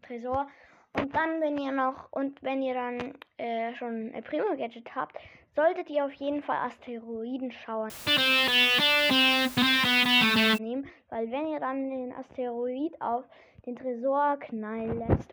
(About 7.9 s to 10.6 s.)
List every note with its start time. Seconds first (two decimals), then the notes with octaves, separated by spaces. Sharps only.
8.07 D4
8.18 C4
8.48 B3
8.80 D4
9.11 C4
9.57 B3
9.63 C4
9.85 B3
10.06 B3
10.21 A3
10.36 A3